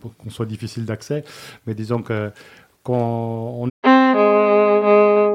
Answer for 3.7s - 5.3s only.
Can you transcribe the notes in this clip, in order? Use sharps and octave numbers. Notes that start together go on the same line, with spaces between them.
C4
G#3
G#3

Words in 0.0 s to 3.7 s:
qu'on soit difficile d'accès, mais disons qu'on